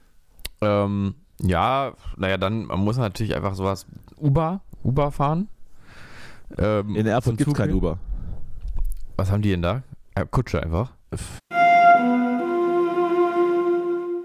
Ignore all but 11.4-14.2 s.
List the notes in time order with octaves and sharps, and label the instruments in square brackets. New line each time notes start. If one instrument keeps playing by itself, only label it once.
[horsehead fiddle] F5
B3
F4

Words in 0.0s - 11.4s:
Ähm, ja, naja, dann man muss natürlich einfach sowas Uber, Uber fahren. Ähm, In Erfurt gibt es kein. Uber. Was haben die denn da? Äh, Kutsche einfach.